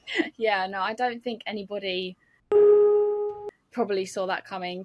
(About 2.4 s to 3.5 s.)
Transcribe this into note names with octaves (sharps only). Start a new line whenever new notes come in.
G#4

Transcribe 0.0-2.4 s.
Yeah, no, I don't think anybody